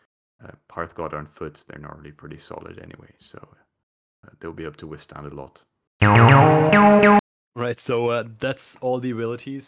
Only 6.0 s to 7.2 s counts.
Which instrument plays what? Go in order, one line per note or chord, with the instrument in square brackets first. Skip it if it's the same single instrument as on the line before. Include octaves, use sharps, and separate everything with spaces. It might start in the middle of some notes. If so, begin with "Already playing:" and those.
[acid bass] G#2
A#2
C#3
D#3
G#3
G#3